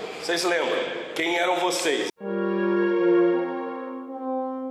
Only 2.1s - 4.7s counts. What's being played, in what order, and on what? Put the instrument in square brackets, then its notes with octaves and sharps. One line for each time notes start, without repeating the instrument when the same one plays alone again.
[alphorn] G3 [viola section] F4 A#4 C#5
[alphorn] F3
C4
C4